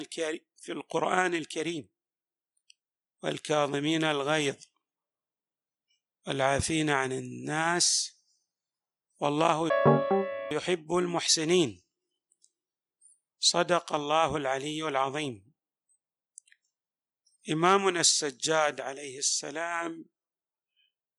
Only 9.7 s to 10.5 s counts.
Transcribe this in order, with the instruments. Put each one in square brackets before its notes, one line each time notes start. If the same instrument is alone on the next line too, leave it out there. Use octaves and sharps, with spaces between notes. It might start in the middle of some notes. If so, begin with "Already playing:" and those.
Already playing: [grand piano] C#5 D5 E5
[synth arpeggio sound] D3 G3 A#3 C#4
G3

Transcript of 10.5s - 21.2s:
يحب المحسنين. صدق الله العلي العظيم. إمامنا السجاد عليه السلام